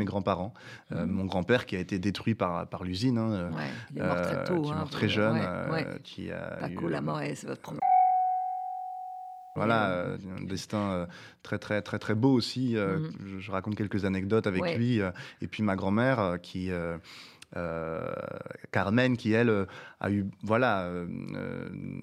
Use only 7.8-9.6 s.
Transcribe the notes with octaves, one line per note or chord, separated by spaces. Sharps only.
F#5 G5